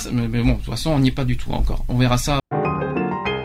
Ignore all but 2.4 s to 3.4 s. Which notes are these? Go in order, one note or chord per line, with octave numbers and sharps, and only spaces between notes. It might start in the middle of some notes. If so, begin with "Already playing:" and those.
D3 D#3 G#3 D4 F#4
D#1 F#2 C6 D#6 D#7
D1 C4 G#4 C5
D3 F#3 A#3 F4 E7
G3 A#5 C6
C2 G#4 C7 D#7 G7